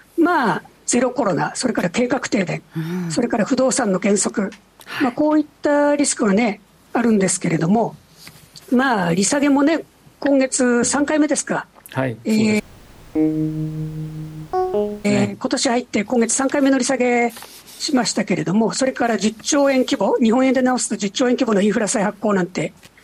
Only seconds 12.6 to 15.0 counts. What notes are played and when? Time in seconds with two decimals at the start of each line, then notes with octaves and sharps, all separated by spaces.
13.15 D#3
14.53 F#4
14.74 G#3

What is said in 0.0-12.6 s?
まあ、ゼロコロナ、それから計画停電、うん、それから不動産の減速、まあ、こういったリスクがね、あるんですけれども、まあ、利下げもね、今月3回目ですか、はいえー